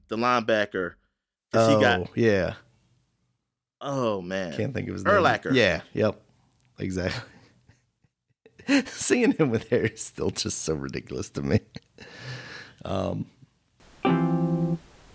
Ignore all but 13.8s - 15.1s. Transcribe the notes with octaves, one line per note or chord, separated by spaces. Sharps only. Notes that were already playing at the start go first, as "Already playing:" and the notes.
E3 F3 C4 G4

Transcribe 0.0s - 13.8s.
The linebacker. Oh he got yeah, oh man. can't think of his name. Urlacher. Yeah, yep, exactly. Seeing him with hair is still just so ridiculous to me. Um,